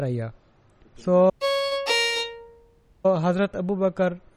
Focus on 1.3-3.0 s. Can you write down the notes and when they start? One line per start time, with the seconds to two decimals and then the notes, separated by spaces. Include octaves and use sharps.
1.42 C#5
1.87 A#4